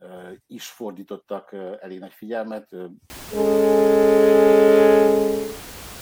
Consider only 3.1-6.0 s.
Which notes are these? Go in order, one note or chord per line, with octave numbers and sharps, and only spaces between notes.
G#3 C#4 G#4 A4